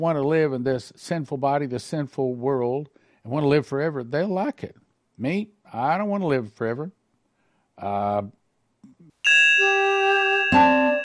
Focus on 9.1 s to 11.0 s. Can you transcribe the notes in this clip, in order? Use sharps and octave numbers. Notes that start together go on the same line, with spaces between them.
G#6 E7 F7
G4
C4 D5 A5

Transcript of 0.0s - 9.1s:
want to live in this sinful body, this sinful world, and want to live forever, they'll like it. Me, I don't want to live forever. Uh,